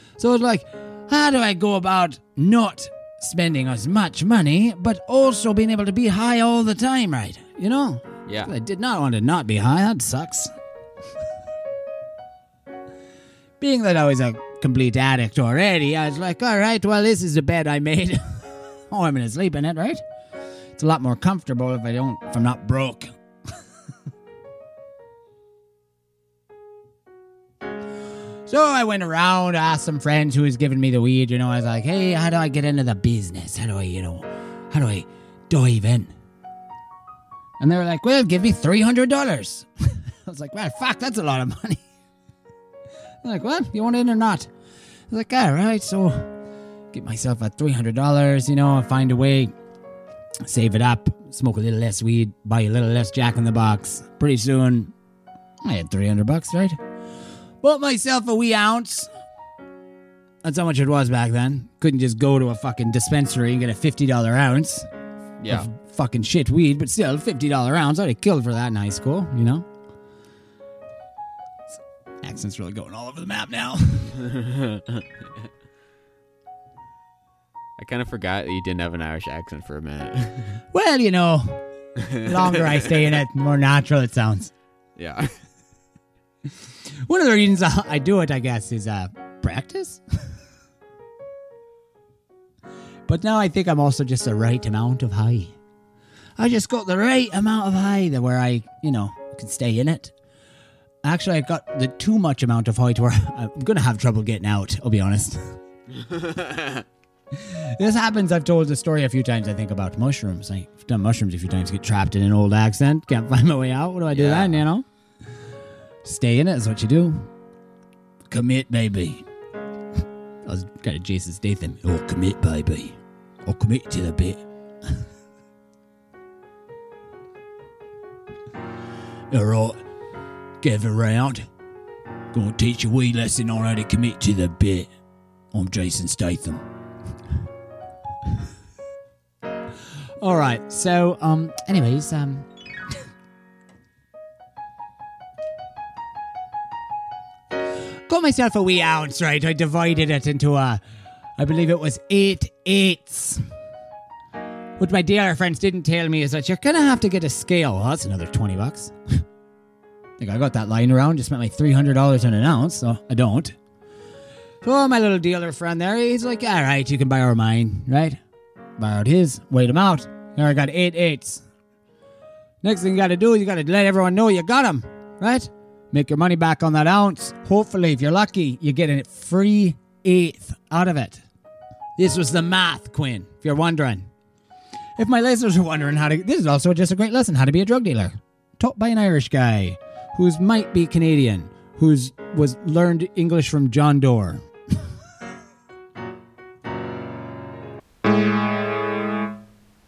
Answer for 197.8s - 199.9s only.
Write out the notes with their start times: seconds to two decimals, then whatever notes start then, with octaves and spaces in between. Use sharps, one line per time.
198.04 A2 G#3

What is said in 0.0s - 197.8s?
So it's like, how do I go about not spending as much money, but also being able to be high all the time, right? You know? Yeah. I did not want to not be high. That sucks. Being that I was a complete addict already, I was like, all right, well, this is the bed I made. oh, I'm gonna sleep in it, right? It's a lot more comfortable if I don't, if I'm not broke. So I went around, asked some friends who was giving me the weed. You know, I was like, "Hey, how do I get into the business? How do I, you know, how do I dive in?" And they were like, "Well, give me three hundred dollars." I was like, "Well, fuck, that's a lot of money." They're like, "Well, you want in or not?" I was like, "All right." So, get myself a three hundred dollars. You know, find a way, save it up, smoke a little less weed, buy a little less Jack in the Box. Pretty soon, I had three hundred bucks, right? Bought myself a wee ounce. That's how much it was back then. Couldn't just go to a fucking dispensary and get a fifty dollar ounce Yeah. of fucking shit weed, but still, fifty dollar ounce. I'd have killed for that in high school, you know. Accent's really going all over the map now. I kind of forgot that you didn't have an Irish accent for a minute. well, you know, the longer I stay in it, the more natural it sounds. yeah. One of the reasons I do it, I guess, is uh, practice. but now I think I'm also just the right amount of high. I just got the right amount of high that where I, you know, can stay in it. Actually, I got the too much amount of high to where I'm gonna have trouble getting out. I'll be honest. this happens. I've told the story a few times. I think about mushrooms. I've done mushrooms a few times. Get trapped in an old accent. Can't find my way out. What do I do Yeah. then? You know. Stay in it is what you do. Commit, baby. I was kind of Jason Statham. Oh, commit, baby. I'll commit to the bit. All right, gather round. Gonna teach you a wee lesson on how to commit to the bit. I'm Jason Statham. All right. So, um, anyways, um, got myself a wee ounce, right? I divided it into a, I believe it was eight eighths. What my dealer friends didn't tell me is that you're gonna have to get a scale. Well, that's another 20 bucks. I think I got that lying around, just spent my $300 on an ounce, so I don't. So oh, my little dealer friend there, he's like, all right, you can borrow mine, right? Borrowed his, weighed him out. Here I got eight eights. Next thing you got to do is you got to let everyone know you got them, right? Make your money back on that ounce. Hopefully, if you're lucky, you get a free eighth out of it. This was the math, Quinn, if you're wondering. If my listeners are wondering how to, this is also just a great lesson how to be a drug dealer. Taught by an Irish guy who's might be Canadian, who's was learned English from John Doerr.